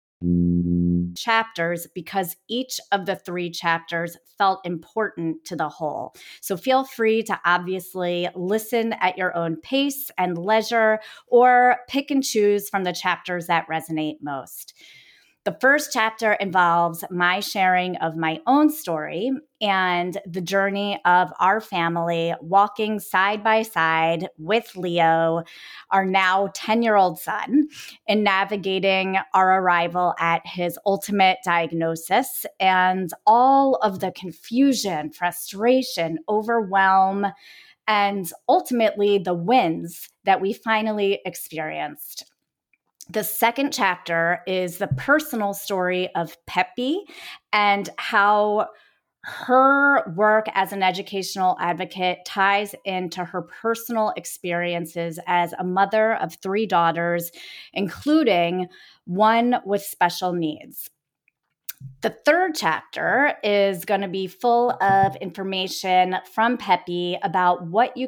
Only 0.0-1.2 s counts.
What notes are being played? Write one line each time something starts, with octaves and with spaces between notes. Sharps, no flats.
F2
F2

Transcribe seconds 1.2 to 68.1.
chapters because each of the three chapters felt important to the whole. So feel free to obviously listen at your own pace and leisure or pick and choose from the chapters that resonate most. The first chapter involves my sharing of my own story and the journey of our family walking side by side with Leo, our now 10 year old son, in navigating our arrival at his ultimate diagnosis. And all of the confusion, frustration, overwhelm, and ultimately the wins that we finally experienced the second chapter is the personal story of Pepi and how her work as an educational advocate ties into her personal experiences as a mother of three daughters, including one with special needs. The third chapter is going to be full of information from Pepi about what you